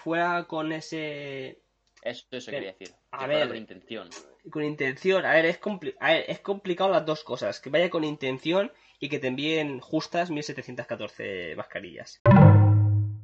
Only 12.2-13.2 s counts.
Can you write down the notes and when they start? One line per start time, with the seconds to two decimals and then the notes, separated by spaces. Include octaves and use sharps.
12.26 A#2
12.31 G3
12.36 D#3
12.42 G#2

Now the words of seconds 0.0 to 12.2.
fuera con ese. Eso, eso quería decir. A ver. Con intención. Con intención. A ver, es a ver, es complicado las dos cosas. Que vaya con intención y que te envíen justas 1714 mascarillas.